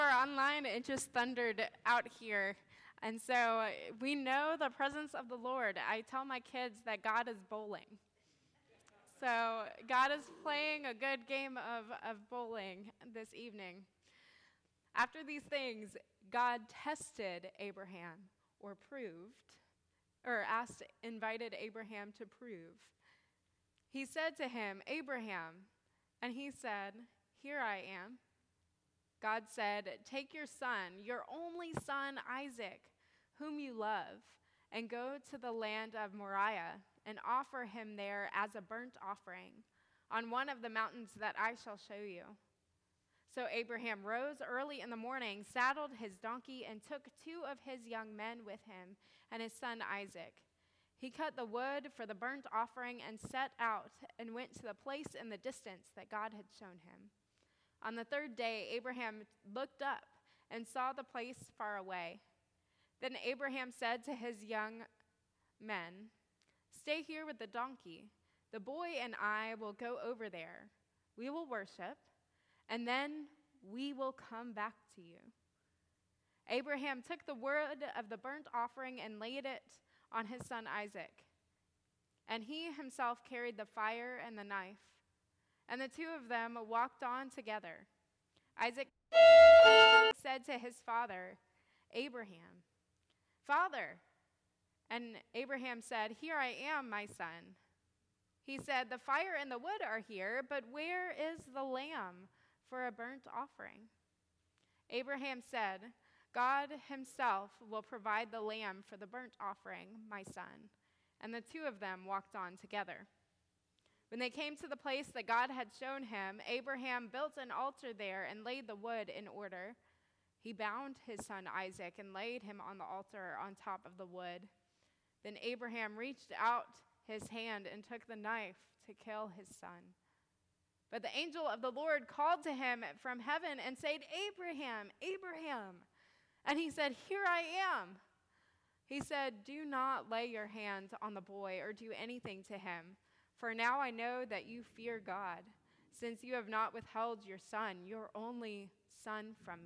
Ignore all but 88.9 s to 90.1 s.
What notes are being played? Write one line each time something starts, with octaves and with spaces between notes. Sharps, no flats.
E5 F5
A4 F6